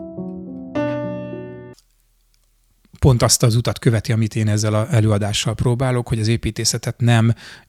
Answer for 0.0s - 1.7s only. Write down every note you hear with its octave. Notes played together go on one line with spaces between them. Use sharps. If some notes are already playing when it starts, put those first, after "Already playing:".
Already playing: F#3 E4
F#3
C4
B2 D4
F#3
F#4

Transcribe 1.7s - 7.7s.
pont azt az utat követi, amit én ezzel az előadással próbálok, hogy az építészetet nem